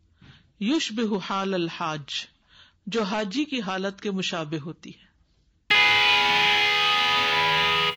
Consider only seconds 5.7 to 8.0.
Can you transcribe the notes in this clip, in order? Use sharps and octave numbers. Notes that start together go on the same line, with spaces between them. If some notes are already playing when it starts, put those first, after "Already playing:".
G#4 B4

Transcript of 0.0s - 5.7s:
یوش بہ حال الحاج، جو حاجی کی حالت کے مشابے ہوتی ہے۔